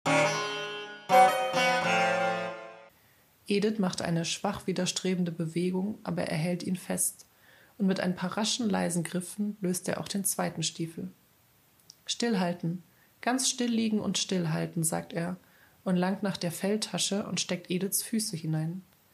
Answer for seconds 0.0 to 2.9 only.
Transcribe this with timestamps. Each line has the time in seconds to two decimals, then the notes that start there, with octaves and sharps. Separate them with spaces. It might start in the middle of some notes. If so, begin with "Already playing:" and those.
0.06 A#2 D#3 C#4
0.24 G#3
1.09 F#3 B3 C5
1.28 D#5
1.53 F3 B3
1.81 A2 F3